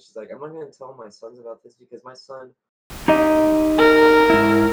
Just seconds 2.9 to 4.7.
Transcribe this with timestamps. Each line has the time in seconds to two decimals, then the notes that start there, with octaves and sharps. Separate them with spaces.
3.08 D#4 G4 D#5
3.79 A#4
4.30 G#2 E4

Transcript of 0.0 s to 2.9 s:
She's like, I'm not going to tell my sons about this because my son